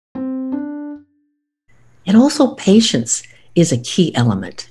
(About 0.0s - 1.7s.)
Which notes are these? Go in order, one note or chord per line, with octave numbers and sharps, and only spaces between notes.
C4
D4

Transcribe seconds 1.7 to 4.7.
and also patience is a key element.